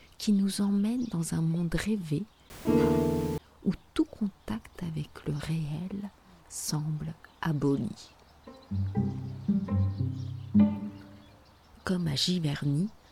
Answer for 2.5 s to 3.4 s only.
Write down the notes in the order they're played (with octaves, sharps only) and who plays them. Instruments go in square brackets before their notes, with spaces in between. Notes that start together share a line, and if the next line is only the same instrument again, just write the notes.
[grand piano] E2 D3 A3 E4 [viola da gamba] A#3